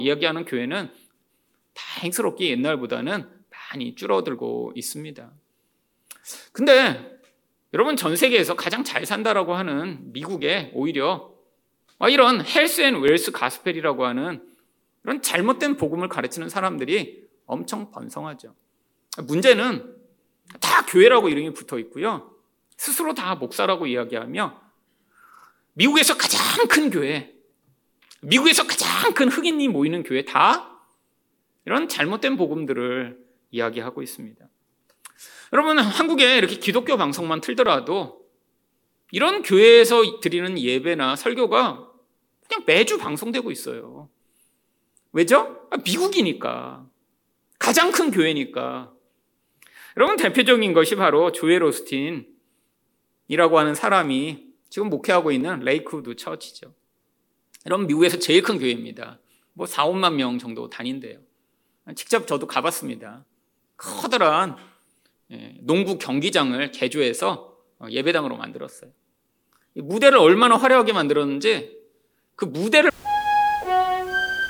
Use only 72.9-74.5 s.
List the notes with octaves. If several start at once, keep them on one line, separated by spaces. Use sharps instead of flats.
G#5
F#4
G6